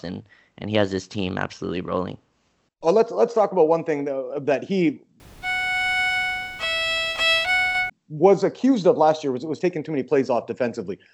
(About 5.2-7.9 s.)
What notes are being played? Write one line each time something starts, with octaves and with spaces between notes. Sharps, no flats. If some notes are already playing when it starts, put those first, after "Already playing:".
F#5
E5
E5
F#5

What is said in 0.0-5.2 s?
And and he has his team absolutely rolling. Oh, let's let's talk about one thing though that he